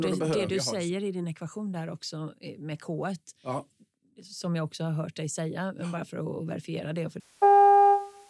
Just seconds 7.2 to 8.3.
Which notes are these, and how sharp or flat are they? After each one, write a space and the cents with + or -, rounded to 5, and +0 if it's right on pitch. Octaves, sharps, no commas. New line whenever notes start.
G4 +45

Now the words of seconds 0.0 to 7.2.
Och det, det du säger i din ekvation där också eh, med K1, ja som jag också har hört dig säga, men bara för att verifiera det och för